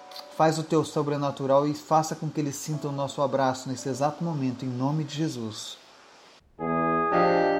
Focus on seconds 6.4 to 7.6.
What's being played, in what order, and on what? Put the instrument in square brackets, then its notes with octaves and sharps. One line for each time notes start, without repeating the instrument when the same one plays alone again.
[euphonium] E2 [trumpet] G#4
[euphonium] F3 [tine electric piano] D4 D#5 F5 [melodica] G4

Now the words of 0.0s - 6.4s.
faz o teu sobrenatural e faça com que ele sinta o nosso abraço nesse exato momento, em nome de Jesus,